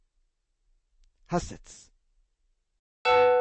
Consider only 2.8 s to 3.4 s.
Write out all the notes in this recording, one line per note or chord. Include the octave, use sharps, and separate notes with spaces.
B4 F#5 A5 E6